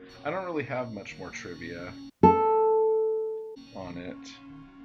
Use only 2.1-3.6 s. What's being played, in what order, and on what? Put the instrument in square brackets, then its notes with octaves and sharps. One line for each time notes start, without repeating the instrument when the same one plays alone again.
[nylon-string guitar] A4